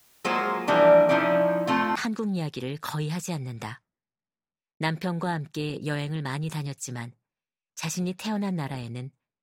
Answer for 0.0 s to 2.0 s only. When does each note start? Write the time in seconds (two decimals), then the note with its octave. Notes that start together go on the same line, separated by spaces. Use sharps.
0.24 F#3 G#3 A#3 F4 G#4 C5
0.68 E3 F3 G3 A#3 D4 A#4
1.09 F3 C#4 D#4 E4 D5
1.67 A3 C4 F4